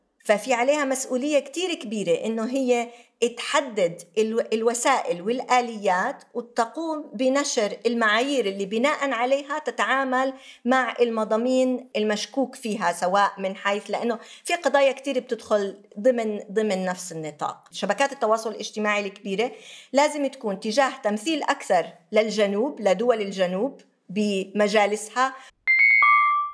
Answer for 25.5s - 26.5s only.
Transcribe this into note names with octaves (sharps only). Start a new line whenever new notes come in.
C7
C#7
C7
D6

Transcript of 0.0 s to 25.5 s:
ففي عليها مسؤولية كتير كبيرة إنه هي تحدد الوسائل والآليات وتقوم بنشر المعايير اللي بناء عليها تتعامل مع المضامين المشكوك فيها سواء من حيث لأنه في قضايا كتير بتدخل ضمن ضمن نفس النطاق. شبكات التواصل الاجتماعي الكبيرة لازم تكون تجاه تمثيل أكثر للجنوب لدول الجنوب بمجالسها